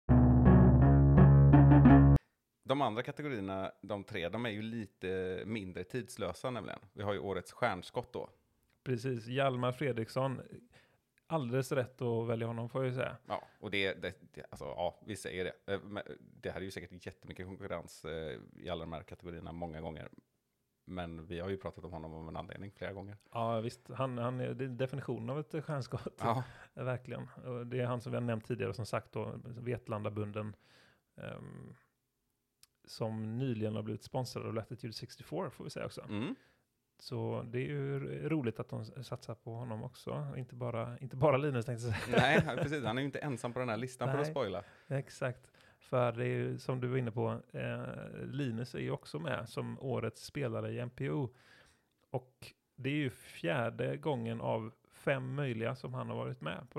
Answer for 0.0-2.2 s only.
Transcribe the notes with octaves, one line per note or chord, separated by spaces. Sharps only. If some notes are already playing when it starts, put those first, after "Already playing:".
C#2 B2
C#2 B2 F#3
C#2 C#3
C#2 C#3 F#3
C#2 C#3 D4
D4
B3
C#2 C#3 C#4